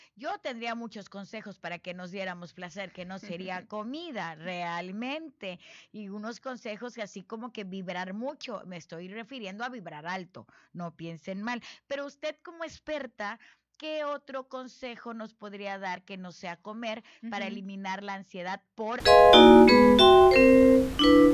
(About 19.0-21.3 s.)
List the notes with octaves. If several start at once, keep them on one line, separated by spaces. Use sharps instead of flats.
G#4 B4 D#5 F5 G#5 C6
A#3 D#4 E4 F#4 D5 G#5
G#3 B3 G#4 B4 B5
F#4 E5 G5 C6
C4 A#4 C5
D4 E4 B4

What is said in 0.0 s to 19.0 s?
Yo tendría muchos consejos para que nos diéramos placer, que no sería comida realmente. Y unos consejos así como que vibrar mucho. Me estoy refiriendo a vibrar alto, no piensen mal. Pero usted como experta, ¿qué otro consejo nos podría dar que no sea comer para eliminar la ansiedad por